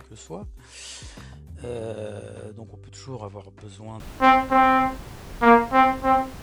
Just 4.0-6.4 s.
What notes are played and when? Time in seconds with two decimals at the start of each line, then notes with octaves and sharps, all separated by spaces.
4.21 C4
4.51 C4
5.42 A#3
5.73 C4
6.03 C4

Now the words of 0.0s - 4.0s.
que soi. Donc on peut toujours avoir besoin